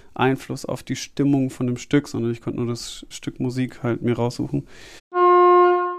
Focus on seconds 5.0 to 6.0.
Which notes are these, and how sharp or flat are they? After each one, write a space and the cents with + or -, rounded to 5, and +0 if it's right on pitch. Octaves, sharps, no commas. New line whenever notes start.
F4 +35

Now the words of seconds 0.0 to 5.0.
Einfluss auf die Stimmung von dem Stück, sondern ich konnte nur das Stück Musik halt mir raussuchen.